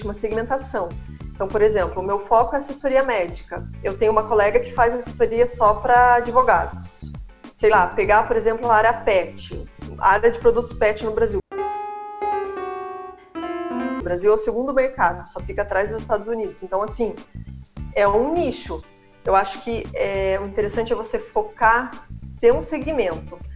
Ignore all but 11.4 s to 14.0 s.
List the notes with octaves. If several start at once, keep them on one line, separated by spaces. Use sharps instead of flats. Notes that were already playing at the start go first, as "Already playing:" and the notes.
G4
G#4
G#4
G4
G4
F#4
E4
F4
B3
C4